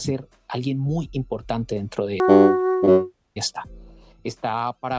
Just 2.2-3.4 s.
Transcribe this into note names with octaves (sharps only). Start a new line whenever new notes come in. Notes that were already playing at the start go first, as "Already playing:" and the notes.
Already playing: F#4
G2
G2
F#2